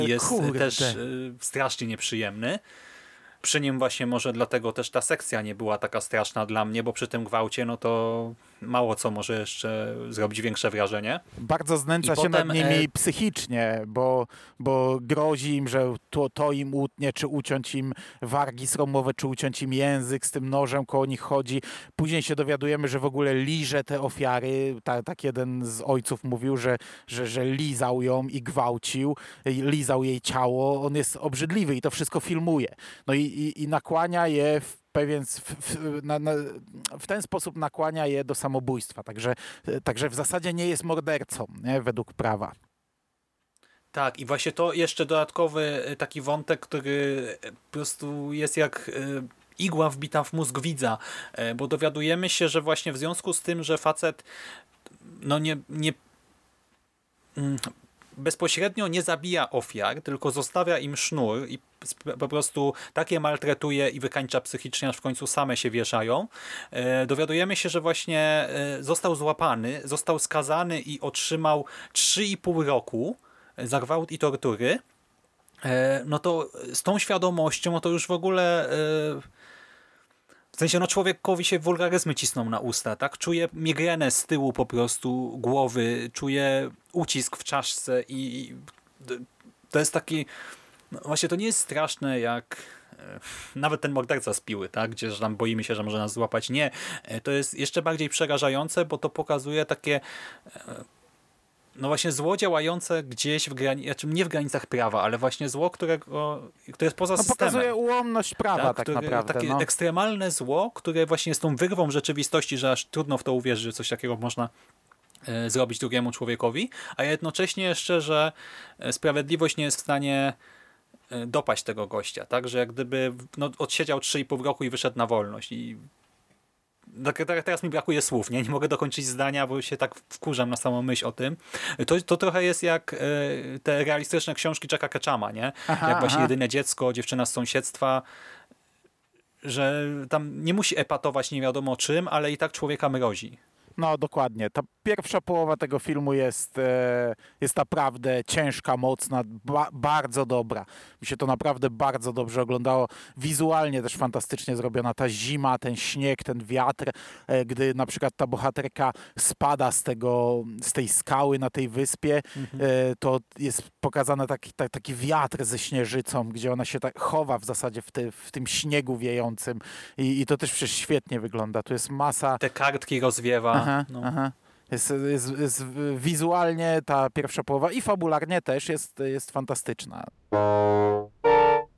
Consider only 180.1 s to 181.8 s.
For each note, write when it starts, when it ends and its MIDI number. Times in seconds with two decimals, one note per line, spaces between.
180.33 180.97 44
181.25 181.56 50
181.25 181.56 70
181.25 181.56 81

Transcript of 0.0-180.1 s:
i jest Kurde. też e, strasznie nieprzyjemny. Przy nim właśnie może dlatego też ta sekcja nie była taka straszna dla mnie, bo przy tym gwałcie no to mało co może jeszcze zrobić większe wrażenie. bardzo znęca I się potem, nad nimi e, psychicznie, bo, bo grozi im, że to, to im utnie, czy uciąć im wargi sromowe, czy uciąć im język, z tym nożem koło nich chodzi. Później się dowiadujemy, że w ogóle liże te ofiary. Ta, tak jeden z ojców mówił, że, że, że lizał ją i gwałcił, lizał jej ciało. On jest obrzydliwy i to wszystko filmuje. No i, i, i nakłania je w pewien, w, w, na, na, w ten sposób nakłania je do samobójstwa. Także, także w zasadzie nie jest mordercą, nie? według prawa. Tak, i właśnie to jeszcze dodatkowy e, taki wątek, który e, po prostu jest jak e, igła wbita w mózg widza, bo dowiadujemy się, że właśnie w związku z tym, że facet no nie, nie mm, bezpośrednio nie zabija ofiar, tylko zostawia im sznur i po prostu takie maltretuje i wykańcza psychicznie, aż w końcu same się wieszają. E, Dowiadujemy się, że właśnie e, został złapany, został skazany i otrzymał 3,5 roku za gwałt i tortury. E, No to z tą świadomością, no to już w ogóle e, w sensie, no człowiekowi się wulgaryzmy cisną na usta, tak? Czuje migrenę z tyłu po prostu głowy, czuje ucisk w czaszce i i to jest taki... No właśnie to nie jest straszne jak e, nawet ten morderca z piły, tak? Gdzie tam boimy się, że może nas złapać. Nie. E, To jest jeszcze bardziej przerażające, bo to pokazuje takie e, no właśnie zło działające gdzieś w granic, znaczy nie w granicach prawa, ale właśnie zło, którego, które jest poza No, systemem. pokazuje ułomność prawa tak, które- naprawdę. Takie no. ekstremalne zło, które właśnie jest tą wyrwą rzeczywistości, że aż trudno w to uwierzyć, że coś takiego można e, zrobić drugiemu człowiekowi, a jednocześnie jeszcze, że e, sprawiedliwość nie jest w stanie e, dopaść tego gościa, tak, że jak gdyby no, odsiedział 3,5 roku i wyszedł na wolność i tak, tak, teraz mi brakuje słów, nie? nie mogę dokończyć zdania, bo się tak wkurzam na samą myśl o tym. To, to trochę jest jak e, te realistyczne książki Jacka Ketchama, nie? Aha, jak właśnie aha. jedyne dziecko, dziewczyna z sąsiedztwa, że tam nie musi epatować nie wiadomo czym, ale i tak człowieka mrozi. No dokładnie. Ta pierwsza połowa tego filmu jest, e, jest naprawdę ciężka, mocna, ba bardzo dobra. Mi się to naprawdę bardzo dobrze oglądało. Wizualnie też fantastycznie zrobiona ta zima, ten śnieg, ten wiatr, e, gdy na przykład ta bohaterka spada z, tego, z tej skały na tej wyspie, e, to jest pokazany taki, ta, taki wiatr ze śnieżycą, gdzie ona się tak chowa w zasadzie w, te, w tym śniegu wiejącym I, i to też przecież świetnie wygląda. Tu jest masa Te kartki rozwiewa. Aha, no. aha. Jest, jest, jest wizualnie ta pierwsza połowa i fabularnie też jest, jest fantastyczna.